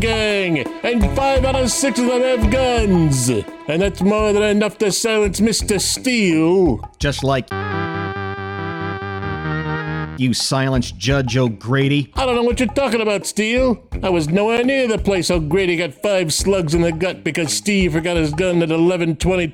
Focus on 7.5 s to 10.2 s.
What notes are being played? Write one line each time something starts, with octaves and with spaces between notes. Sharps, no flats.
G2 G4
G#4
E3 G4
G2
G2
G2
E3
G2
G2
D#2 G4
D#3
A#4
D#3 G4
G#4
D#2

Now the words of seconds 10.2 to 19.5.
you silenced Judge O'Grady. I don't know what you're talking about, Steele. I was nowhere near the place O'Grady got five slugs in the gut because Steve forgot his gun at 11:20